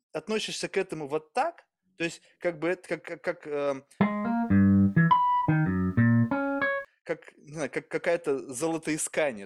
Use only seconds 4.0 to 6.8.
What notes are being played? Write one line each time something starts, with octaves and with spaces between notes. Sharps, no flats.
G#3
A#3
G2
E3
B5
D#3
F#2
A#2
C#4
C#5